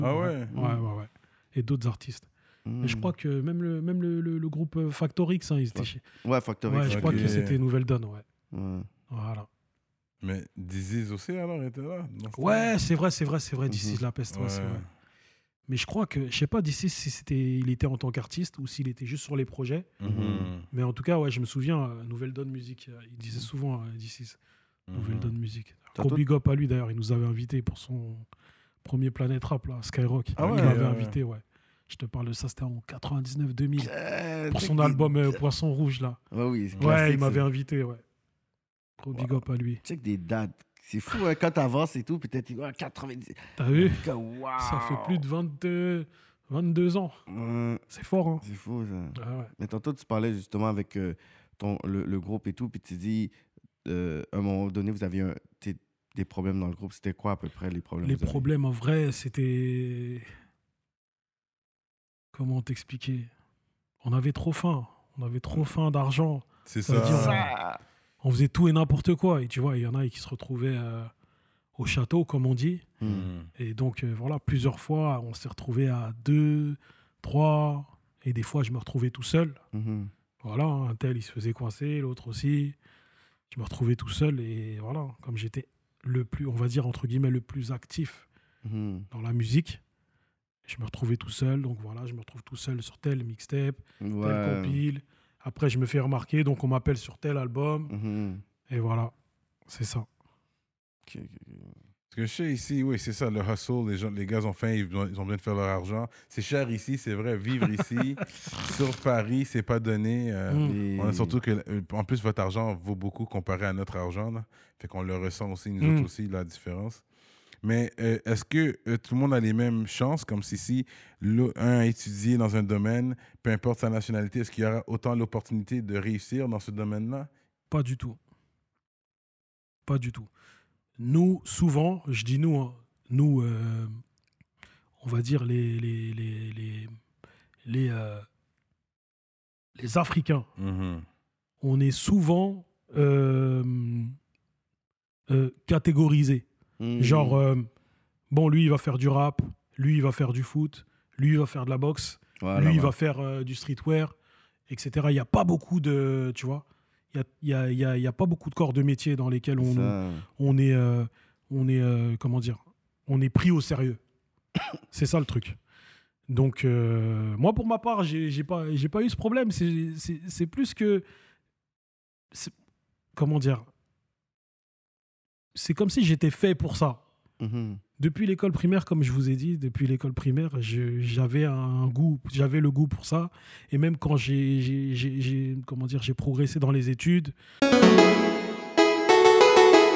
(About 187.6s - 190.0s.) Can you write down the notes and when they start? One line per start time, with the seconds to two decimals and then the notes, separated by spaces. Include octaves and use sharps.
187.62 C#4
187.72 B3
187.82 F#3 A3
187.98 E4 G#4
188.78 E4 G#4
189.09 F#4 A4
189.25 F#4 A4
189.41 G#4 B4
189.56 F#4 A4
189.73 E4 G#4